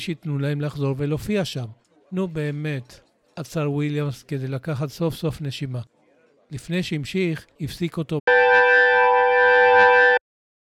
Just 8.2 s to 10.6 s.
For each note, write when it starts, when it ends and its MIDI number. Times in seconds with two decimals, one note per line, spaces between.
8.27 10.17 71
8.27 10.17 79
8.27 10.17 81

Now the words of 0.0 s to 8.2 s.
שייתנו להם לחזור ולהופיע שם. נו באמת, עצר וויליאמס כדי לקחת סוף סוף נשימה. לפני שהמשיך, הפסיק אותו